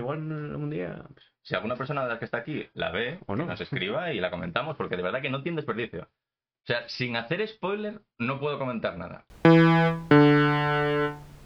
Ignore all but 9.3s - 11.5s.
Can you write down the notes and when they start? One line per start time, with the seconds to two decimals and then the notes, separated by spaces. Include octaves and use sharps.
9.45 E3
10.11 D3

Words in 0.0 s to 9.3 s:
igual un día. pues, si alguna persona de las que está aquí la ve, O no. nos escriba y la comentamos, porque de verdad que no tiene desperdicio. O sea, sin hacer spoiler, no puedo comentar nada.